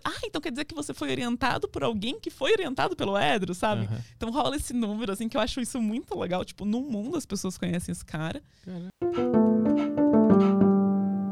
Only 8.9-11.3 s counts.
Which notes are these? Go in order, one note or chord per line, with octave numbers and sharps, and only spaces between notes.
F4
B3
A3
D4
D4
A3
G3
G3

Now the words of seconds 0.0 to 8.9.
Ah, então quer dizer que você foi orientado por alguém que foi orientado pelo Edros, sabe? Aham. Então rola esse número, assim, que eu acho isso muito legal. Tipo, no mundo as pessoas conhecem esse cara.